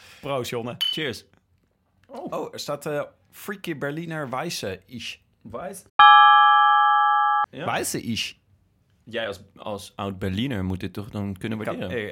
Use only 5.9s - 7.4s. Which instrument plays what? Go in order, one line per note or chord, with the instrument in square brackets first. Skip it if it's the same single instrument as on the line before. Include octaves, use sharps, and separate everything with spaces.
[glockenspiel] G#5 D6 E6 G#6 G7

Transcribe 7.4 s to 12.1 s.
Ja. Weisse ish. Jij als, als oud-Berliner moet dit toch dan kunnen Kan- waarderen?